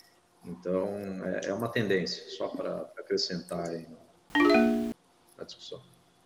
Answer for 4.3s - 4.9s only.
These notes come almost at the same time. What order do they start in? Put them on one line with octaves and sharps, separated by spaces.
D4 F4 G#4 E5 A#3